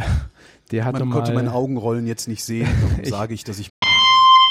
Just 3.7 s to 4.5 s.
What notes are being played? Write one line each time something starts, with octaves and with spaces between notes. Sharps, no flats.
C6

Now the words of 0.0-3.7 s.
Der hatte Man mal, konnte meine Augenrollen jetzt nicht sehen, darum sage ich, dass ich